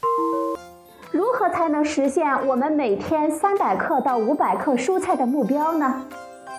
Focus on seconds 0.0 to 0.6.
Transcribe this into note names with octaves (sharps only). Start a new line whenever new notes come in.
A#4 C6
E4
C#5